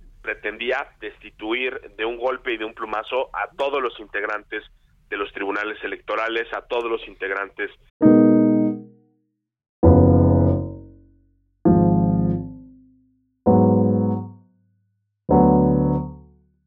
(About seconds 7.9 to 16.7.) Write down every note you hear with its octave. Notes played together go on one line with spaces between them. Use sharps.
B2 G#3 D#4 A#4
F#1 F#2 F3 B3
G#1 G#2 F3
G#2 F#3 B3
D2 D3 F#3 B3